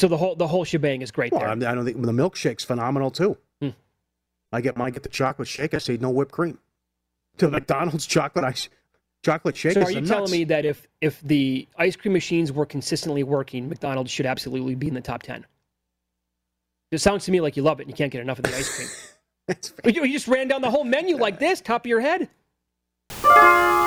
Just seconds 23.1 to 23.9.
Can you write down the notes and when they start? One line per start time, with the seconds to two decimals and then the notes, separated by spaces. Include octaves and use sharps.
23.24 D5
23.30 F5
23.36 G#4
23.42 F4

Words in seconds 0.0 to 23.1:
So the whole the whole shebang is great. Well, there. I don't think the milkshake's phenomenal too. Hmm. I get my get the chocolate shake. I say no whipped cream to McDonald's chocolate ice chocolate shake. So are you telling me that if if the ice cream machines were consistently working, McDonald's should absolutely be in the top ten? It sounds to me like you love it and you can't get enough of the ice cream. you, you just ran down the whole menu like this, top of your head.